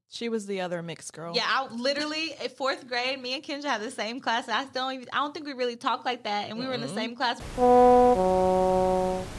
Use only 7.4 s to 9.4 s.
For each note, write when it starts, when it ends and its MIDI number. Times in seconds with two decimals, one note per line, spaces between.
7.59 8.13 59
8.16 9.23 54